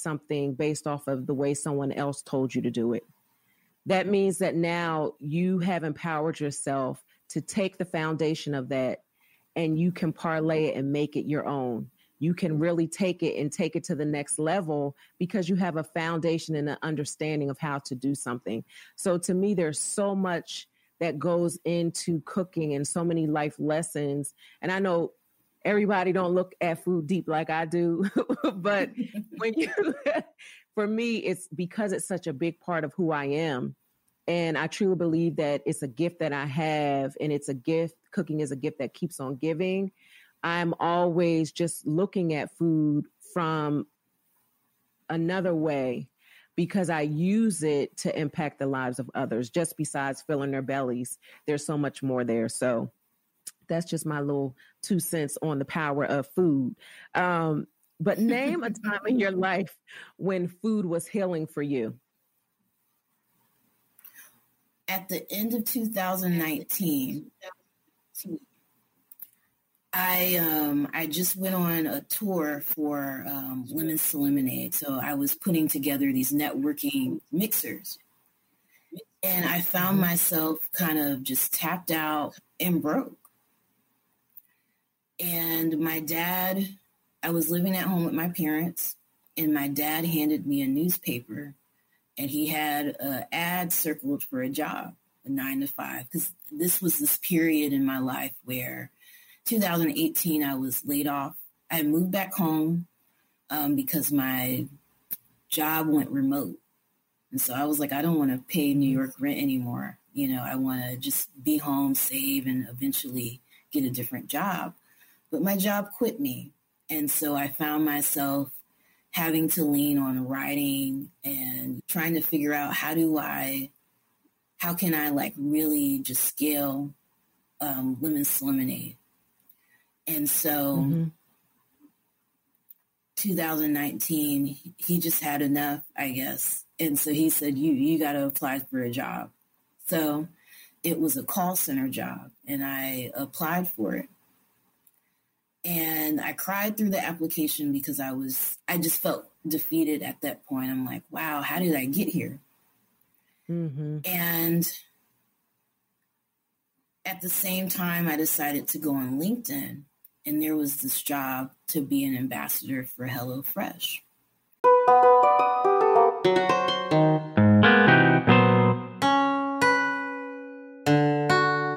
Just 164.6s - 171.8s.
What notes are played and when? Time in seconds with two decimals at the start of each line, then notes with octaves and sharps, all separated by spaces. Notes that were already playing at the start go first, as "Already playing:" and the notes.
164.64 B4
164.88 B3
165.03 B4
165.23 D5
165.39 D#6
165.64 G4
165.81 A4
165.95 A#3
166.25 F#3
166.36 F#4
166.49 C5
166.68 C6
166.91 D#3
167.37 G#2
167.63 G#3 A#3 B3
167.87 C3 E3 D#4 F#4 G4
168.27 A#2 F#3 B3 C5
169.02 C#4
169.61 B4
170.86 D3
171.29 F#4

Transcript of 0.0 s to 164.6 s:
something based off of the way someone else told you to do it, that means that now you have empowered yourself to take the foundation of that and you can parlay it and make it your own you can really take it and take it to the next level because you have a foundation and an understanding of how to do something. So to me, there's so much that goes into cooking and so many life lessons. And I know everybody don't look at food deep like I do, but when you, for me, it's because it's such a big part of who I am. And I truly believe that it's a gift that I have, and it's a gift. Cooking is a gift that keeps on giving. I'm always just looking at food from another way because I use it to impact the lives of others. Just besides filling their bellies, there's so much more there. So that's just my little two cents on the power of food. Um, but name a time in your life when food was healing for you. At the end of 2019, I um I just went on a tour for um, Lemons to Lemonade, so I was putting together these networking mixers, and I found myself kind of just tapped out and broke. And my dad, I was living at home with my parents, and my dad handed me a newspaper, and he had an ad circled for a job, a nine to five, because this was this period in my life where 2018, I was laid off. I moved back home um, because my job went remote. And so I was like, I don't want to pay New York rent anymore. You know, I want to just be home, save, and eventually get a different job. But my job quit me. And so I found myself having to lean on writing and trying to figure out how do I, how can I like really just scale um, Lemons Lemonade? And so mm-hmm. 2019, he just had enough, I guess. And so he said, you, you got to apply for a job. So it was a call center job and I applied for it. And I cried through the application because I was, I just felt defeated at that point. I'm like, wow, how did I get here? Mm-hmm. And at the same time, I decided to go on LinkedIn and there was this job to be an ambassador for HelloFresh.